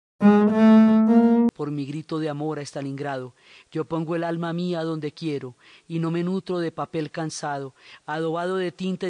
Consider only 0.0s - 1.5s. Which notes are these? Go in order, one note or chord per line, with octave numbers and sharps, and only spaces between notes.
G#3
A3
A#3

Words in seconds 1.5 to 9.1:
por mi grito de amor a Stalingrado. Yo pongo el alma mía donde quiero, y no me nutro de papel cansado, adobado de tinta